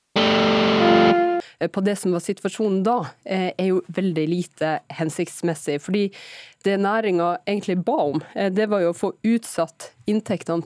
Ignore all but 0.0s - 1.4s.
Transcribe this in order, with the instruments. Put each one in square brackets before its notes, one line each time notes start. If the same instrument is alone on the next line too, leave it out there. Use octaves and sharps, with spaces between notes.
[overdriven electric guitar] G3 A3
[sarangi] F4